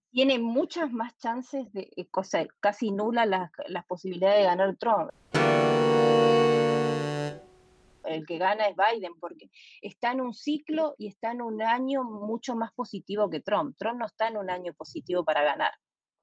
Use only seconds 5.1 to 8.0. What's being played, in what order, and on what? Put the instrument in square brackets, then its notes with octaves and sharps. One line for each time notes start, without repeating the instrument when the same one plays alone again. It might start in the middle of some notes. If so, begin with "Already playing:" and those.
[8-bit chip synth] D3 [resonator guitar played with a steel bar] E3 G3 B3 [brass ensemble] A#3 [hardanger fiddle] F#4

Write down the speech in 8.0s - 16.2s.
El que gana es Biden porque está en un ciclo y está en un año mucho más positivo que Trump. Trump no está en un año positivo para ganar.